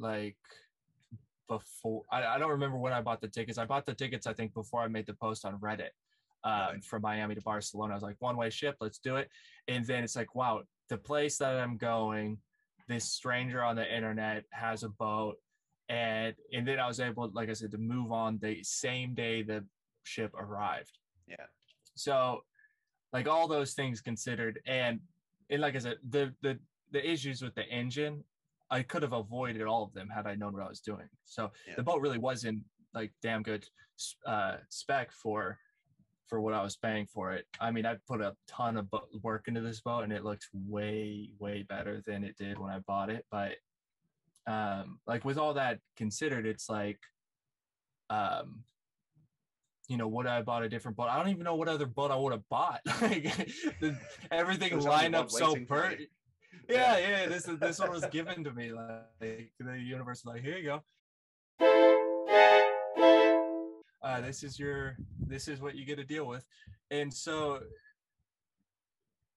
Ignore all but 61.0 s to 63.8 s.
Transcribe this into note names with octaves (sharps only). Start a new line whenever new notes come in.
E4 A4 C5
G#4 C5 D#5 F#5 A5
E4 A4 C5 E5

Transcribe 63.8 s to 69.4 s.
Uh this is your this is what you get to deal with. And so